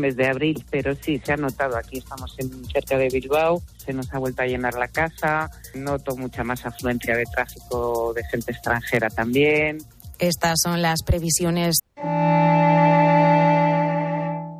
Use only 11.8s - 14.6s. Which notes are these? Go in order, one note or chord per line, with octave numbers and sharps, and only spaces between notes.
E3 D4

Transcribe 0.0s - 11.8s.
mes de abril, pero sí, se ha notado. Aquí estamos en, cerca de Bilbao, se nos ha vuelto a llenar la casa, noto mucha más afluencia de tráfico de gente extranjera también. Estas son las previsiones